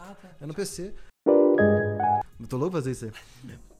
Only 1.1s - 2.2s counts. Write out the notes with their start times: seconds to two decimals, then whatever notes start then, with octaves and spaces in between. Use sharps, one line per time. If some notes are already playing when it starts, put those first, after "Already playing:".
1.26 D4 F4 G4 A#4 B4 D5
1.58 G2 G#3 G#4 D#5 G#6
1.80 G#2
2.00 F#5 G#5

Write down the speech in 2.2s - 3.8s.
Eu tô louco pra fazer isso aí.